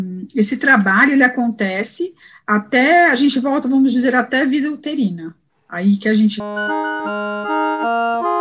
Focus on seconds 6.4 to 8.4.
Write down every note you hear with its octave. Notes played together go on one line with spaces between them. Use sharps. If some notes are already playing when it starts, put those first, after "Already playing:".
Already playing: G#3
F#6
D#4 G#4
F#6
G#3 F6
D#4 G#4
A#3
F4 G#4